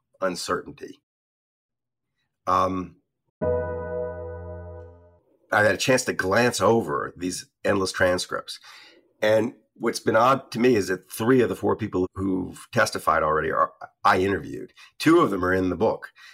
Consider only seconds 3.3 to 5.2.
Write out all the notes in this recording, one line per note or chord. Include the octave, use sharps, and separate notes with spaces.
F2 B4 D#5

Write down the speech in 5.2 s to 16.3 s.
I had a chance to glance over these endless transcripts. And what's been odd to me is that three of the four people who've testified already are I interviewed. Two of them are in the book.